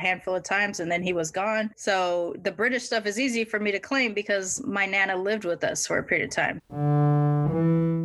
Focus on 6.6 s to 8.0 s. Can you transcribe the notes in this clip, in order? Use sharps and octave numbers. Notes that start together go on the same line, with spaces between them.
D3
E3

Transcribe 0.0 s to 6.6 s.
handful of times and then he was gone. So the British stuff is easy for me to claim because my Nana lived with us for a period of time.